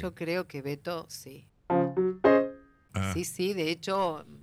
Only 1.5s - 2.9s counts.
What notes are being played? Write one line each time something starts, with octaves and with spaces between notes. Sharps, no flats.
C#3 F3
F#3
C#4 G#4 C5 D#5